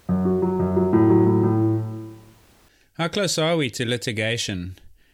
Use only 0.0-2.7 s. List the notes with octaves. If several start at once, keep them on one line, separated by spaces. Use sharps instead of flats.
F#2
F#4
F#3
F#2
F#3
A2
F#3
A2
A2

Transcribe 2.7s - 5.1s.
how close are we to litigation